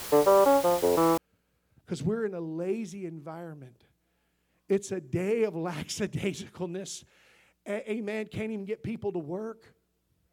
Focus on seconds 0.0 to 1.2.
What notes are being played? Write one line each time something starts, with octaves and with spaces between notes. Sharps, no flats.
D3
G3
C#4
F3
F2
E3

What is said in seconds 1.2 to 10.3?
because we're in a lazy environment. It's a day of lackadaisicalness. A- amen. Can't even get people to work.